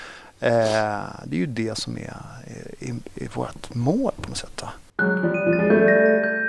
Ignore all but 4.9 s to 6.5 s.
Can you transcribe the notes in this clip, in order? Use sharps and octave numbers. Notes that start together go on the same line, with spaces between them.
F#3 G#3 F#6
F#6
F3 G3
D#7
F3 G3
A6
G#3
G3 A3 G6
A#6
A#6
G6